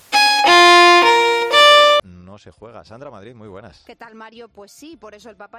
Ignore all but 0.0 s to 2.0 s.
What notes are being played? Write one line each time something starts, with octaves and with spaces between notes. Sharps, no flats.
G#5
F4
A#4
D5